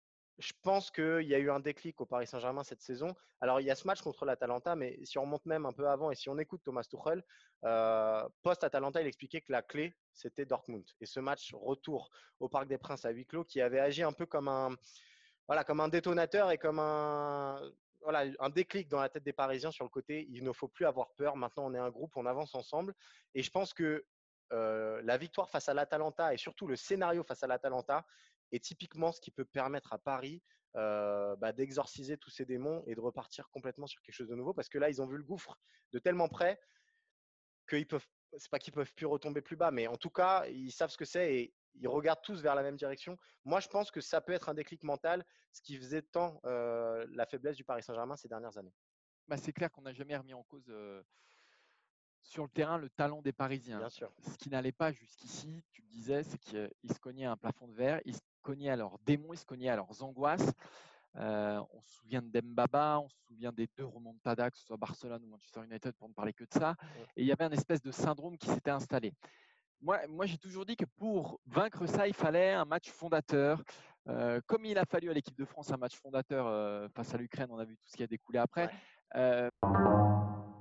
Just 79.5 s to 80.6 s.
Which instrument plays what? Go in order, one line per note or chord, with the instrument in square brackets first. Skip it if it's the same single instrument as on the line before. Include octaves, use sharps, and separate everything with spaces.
[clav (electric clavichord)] G2
G3
G#2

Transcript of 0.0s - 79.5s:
je pense qu'il y a eu un déclic au Paris Saint-Germain cette saison. Alors, il y a ce match contre l'Atalanta, mais si on remonte même un peu avant et si on écoute Thomas Tuchel, euh, post-Atalanta, il expliquait que la clé, c'était Dortmund. Et ce match retour au Parc des Princes à huis clos, qui avait agi un peu comme un, voilà, comme un détonateur et comme un, voilà, un déclic dans la tête des Parisiens sur le côté. Il ne faut plus avoir peur. Maintenant, on est un groupe, on avance ensemble. Et je pense que euh, la victoire face à l'Atalanta et surtout le scénario face à l'Atalanta et typiquement ce qui peut permettre à Paris euh, bah, d'exorciser tous ces démons et de repartir complètement sur quelque chose de nouveau. Parce que là, ils ont vu le gouffre de tellement près qu'ils peuvent, c'est pas qu'ils peuvent plus retomber plus bas, mais en tout cas, ils savent ce que c'est et ils regardent tous vers la même direction. Moi, je pense que ça peut être un déclic mental, ce qui faisait tant euh, la faiblesse du Paris Saint-Germain ces dernières années. Bah, c'est clair qu'on n'a jamais remis en cause euh, sur le terrain le talent des Parisiens. Bien sûr. Ce qui n'allait pas jusqu'ici, tu le disais, c'est qu'ils se cognaient un plafond de verre, ils se cognaient à leurs démons, ils se cognaient à leurs angoisses. Euh, on se souvient de Dembaba, on se souvient des deux remontadas, que ce soit Barcelone ou Manchester United, pour ne parler que de ça. Et il y avait un espèce de syndrome qui s'était installé. Moi, moi j'ai toujours dit que pour vaincre ça, il fallait un match fondateur. Euh, comme il a fallu à l'équipe de France un match fondateur euh, face à l'Ukraine, on a vu tout ce qui a découlé après.